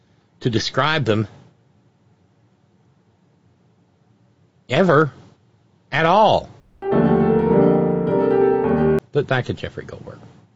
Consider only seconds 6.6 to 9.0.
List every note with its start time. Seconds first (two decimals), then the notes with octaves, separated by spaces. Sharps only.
6.82 G4
6.90 D#2 D3 F3 A3 D4 A4
7.05 G4
7.20 A4
7.29 A#4
7.39 A#4
7.49 F2 D3 G3 A#3 D4
8.07 C3 G3 D4 A#4
8.19 A4
8.31 G4
8.41 A4
8.64 D#2 D#3 G3
8.78 G4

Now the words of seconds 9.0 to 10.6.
But back to Jeffrey Goldberg